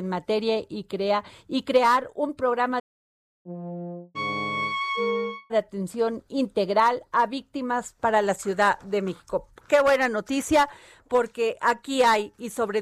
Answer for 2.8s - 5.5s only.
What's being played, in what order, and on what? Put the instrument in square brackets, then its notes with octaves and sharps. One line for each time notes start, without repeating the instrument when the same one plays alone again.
[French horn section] F3
[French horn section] G#2 D3 [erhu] C#6
[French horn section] G#3 A#4